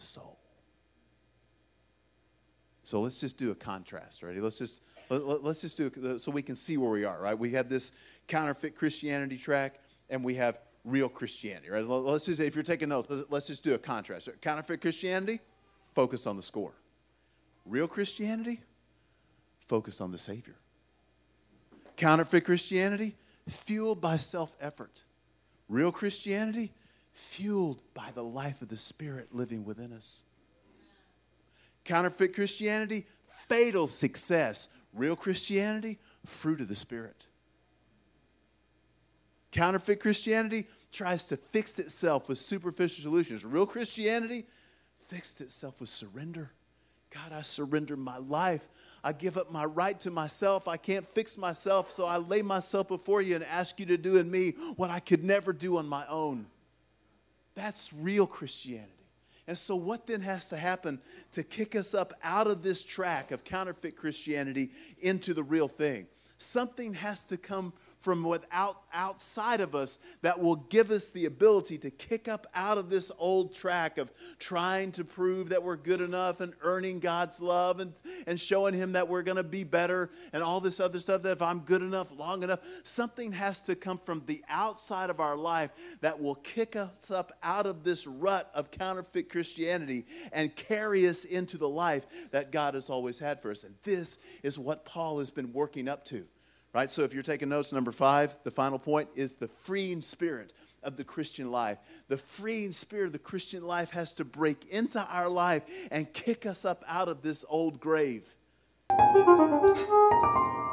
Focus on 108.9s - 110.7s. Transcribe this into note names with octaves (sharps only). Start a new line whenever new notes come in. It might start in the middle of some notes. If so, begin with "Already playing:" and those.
Already playing: G5
G#5
G4
F4
D#4
D4
G4
G#4
A#5
D6
C6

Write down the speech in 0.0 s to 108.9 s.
soul. So let's just do a contrast, ready? Let's just let, us just do it so we can see where we are, right? We have this counterfeit Christianity track, and we have real Christianity, right? Let's just if you're taking notes, let's just do a contrast. Counterfeit Christianity, focus on the score. Real Christianity, focus on the Savior. Counterfeit Christianity, fueled by self effort. Real Christianity, fueled by the life of the Spirit living within us. Counterfeit Christianity, fatal success. Real Christianity, fruit of the Spirit. Counterfeit Christianity tries to fix itself with superficial solutions. Real Christianity fixed itself with surrender. God, I surrender my life. I give up my right to myself. I can't fix myself, so I lay myself before you and ask you to do in me what I could never do on my own. That's real Christianity. And so, what then has to happen to kick us up out of this track of counterfeit Christianity into the real thing? Something has to come from without outside of us that will give us the ability to kick up out of this old track of trying to prove that we're good enough and earning God's love and, and showing him that we're going to be better and all this other stuff that if I'm good enough, long enough, something has to come from the outside of our life that will kick us up out of this rut of counterfeit Christianity and carry us into the life that God has always had for us. And this is what Paul has been working up to. Right? So if you're taking notes, number five, the final point is the freeing spirit of the Christian life. The freeing spirit of the Christian life has to break into our life and kick us up out of this old grave